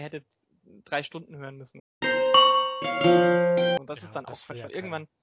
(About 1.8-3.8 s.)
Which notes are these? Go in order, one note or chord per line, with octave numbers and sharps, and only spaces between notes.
C5 A#5
A#5 C#6
C#5 F5
F3 F5
G5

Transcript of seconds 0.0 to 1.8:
hättet drei Stunden hören müssen.